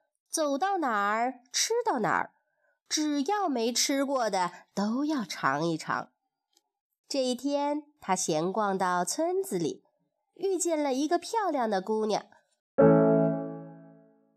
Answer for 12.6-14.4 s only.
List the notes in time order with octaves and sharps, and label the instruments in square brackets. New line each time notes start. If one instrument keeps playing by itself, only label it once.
[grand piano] E3 A3 C#4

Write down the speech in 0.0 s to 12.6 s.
走到哪儿吃到哪儿，只要没吃过的都要尝一尝。这一天，他闲逛到村子里，遇见了一个漂亮的姑娘。